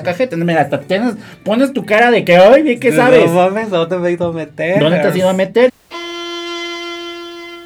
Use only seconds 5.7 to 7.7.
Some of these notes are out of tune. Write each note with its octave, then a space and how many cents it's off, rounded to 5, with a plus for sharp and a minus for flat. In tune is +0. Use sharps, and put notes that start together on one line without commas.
F4 -30